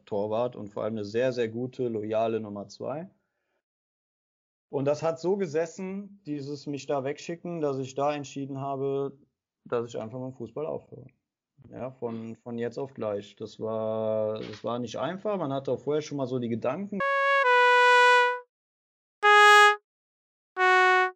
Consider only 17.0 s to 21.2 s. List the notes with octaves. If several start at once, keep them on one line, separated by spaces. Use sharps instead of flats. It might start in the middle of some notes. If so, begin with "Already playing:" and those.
Already playing: C#5
B4
G#4
F#4